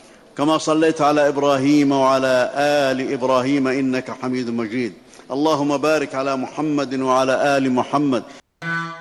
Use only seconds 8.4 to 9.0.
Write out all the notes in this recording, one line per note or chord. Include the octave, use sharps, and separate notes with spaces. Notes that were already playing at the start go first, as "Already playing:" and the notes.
E3